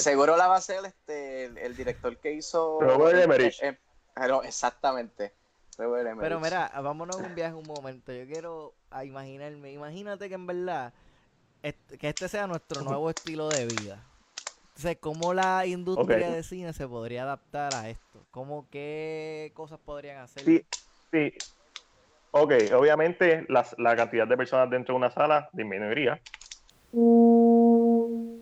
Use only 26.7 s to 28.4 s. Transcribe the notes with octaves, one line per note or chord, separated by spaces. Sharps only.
A#3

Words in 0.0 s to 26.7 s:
seguro la va a ser este, el, el director que hizo. Robert Emmerich. Eh, eh, pero exactamente. Robert. Pero mira, vámonos a un viaje un momento. Yo quiero a imaginarme, imagínate que en verdad est- que este sea nuestro nuevo estilo de vida. Entonces, ¿cómo la industria de cine se podría adaptar a esto? ¿Cómo qué cosas podrían hacer? Sí, sí. Ok, obviamente las- la cantidad de personas dentro de una sala disminuiría.